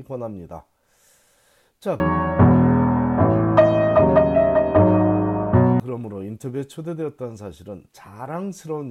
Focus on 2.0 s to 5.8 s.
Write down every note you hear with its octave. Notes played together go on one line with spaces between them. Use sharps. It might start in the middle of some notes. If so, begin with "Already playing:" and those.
Already playing: E2 D#3 F#3 C#5
E1 E2 B2
A1 A2 E3
D#5
D#2 C#3 F#3 D#5
D#5
E5
D#5
G#1 G#2 D#3 F#3 D#5
B2 F#3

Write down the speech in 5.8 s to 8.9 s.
그러므로 인터뷰에 초대되었다는 사실은 자랑스러운